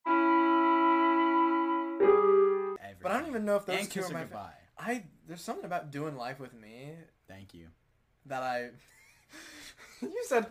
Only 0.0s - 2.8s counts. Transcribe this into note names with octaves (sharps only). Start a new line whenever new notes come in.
C#4 E4 B5
G3 G4 G#4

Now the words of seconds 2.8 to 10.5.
everything. But I don't even know if those and two are my Goodbye. I there's something about doing life with me Thank you. that I. you said